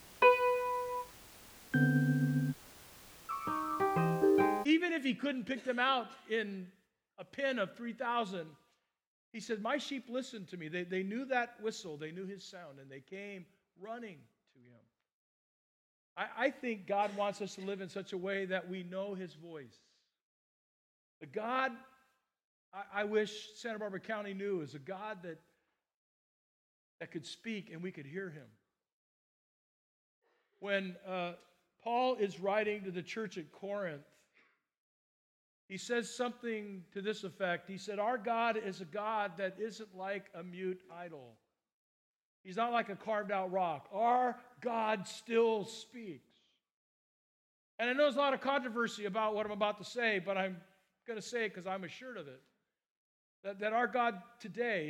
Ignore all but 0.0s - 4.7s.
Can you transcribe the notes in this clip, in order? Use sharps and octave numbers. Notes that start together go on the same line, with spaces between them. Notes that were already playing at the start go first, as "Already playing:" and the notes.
B4
D3 B3 C4 G6
C#6 D6 E6
D#4
G4
E3 C5 D#5
D#4 G4 A4
G#3 G5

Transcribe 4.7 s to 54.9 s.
even if he couldn't pick them out in a pen of 3,000, he said, My sheep listened to me. They, they knew that whistle, they knew his sound, and they came running to him. I, I think God wants us to live in such a way that we know His voice. The God I, I wish Santa Barbara County knew is a God that, that could speak and we could hear Him. when uh, Paul is writing to the church at Corinth, he says something to this effect. He said, Our God is a God that isn't like a mute idol. He's not like a carved out rock. Our God still speaks. And I know there's a lot of controversy about what I'm about to say, but I'm going to say it because I'm assured of it. That, that our God today